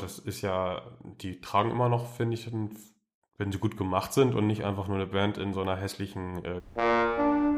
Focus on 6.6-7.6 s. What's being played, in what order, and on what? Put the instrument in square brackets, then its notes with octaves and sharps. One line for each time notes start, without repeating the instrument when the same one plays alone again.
[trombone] A#2
D4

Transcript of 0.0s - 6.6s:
das ist ja, die tragen immer noch, finde ich, wenn sie gut gemacht sind und nicht einfach nur eine Band in so einer hässlichen äh,